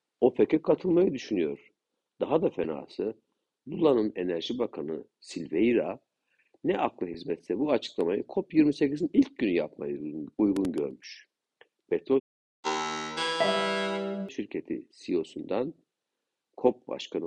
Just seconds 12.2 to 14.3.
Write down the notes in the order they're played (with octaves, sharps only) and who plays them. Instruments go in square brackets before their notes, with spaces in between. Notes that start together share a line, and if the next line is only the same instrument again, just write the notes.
[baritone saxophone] D#2
E3
[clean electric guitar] G3 E5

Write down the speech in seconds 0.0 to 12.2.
OPEC'e katılmayı düşünüyor. Daha da fenası Lula'nın Enerji Bakanı Silveira ne akla hizmetse bu açıklamayı COP28'in ilk günü yapmayı uygun görmüş. Petrol